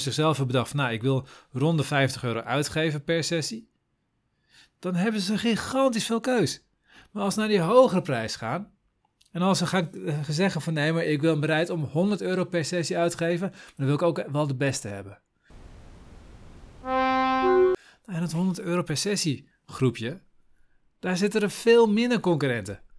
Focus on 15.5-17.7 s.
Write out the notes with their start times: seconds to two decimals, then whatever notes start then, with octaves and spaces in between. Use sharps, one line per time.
16.84 C4
17.42 F#4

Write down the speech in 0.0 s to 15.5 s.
zichzelf hebben bedacht, nou, ik wil rond de 50 euro uitgeven per sessie, dan hebben ze gigantisch veel keus. Maar als ze naar die hogere prijs gaan, en als ze gaan eh, zeggen van nee, maar ik ben bereid om 100 euro per sessie uit te geven, maar dan wil ik ook wel de beste hebben.